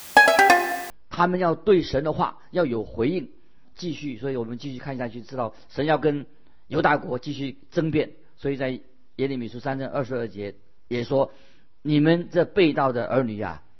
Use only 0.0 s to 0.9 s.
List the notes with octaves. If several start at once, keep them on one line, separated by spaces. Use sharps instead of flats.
G#5
E5
G4
F4